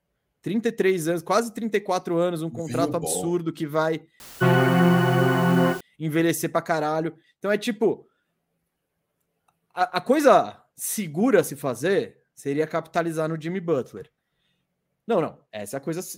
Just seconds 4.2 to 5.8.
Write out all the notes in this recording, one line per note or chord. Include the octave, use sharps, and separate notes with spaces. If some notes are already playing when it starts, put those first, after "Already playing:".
C3 F3 F#4 F#6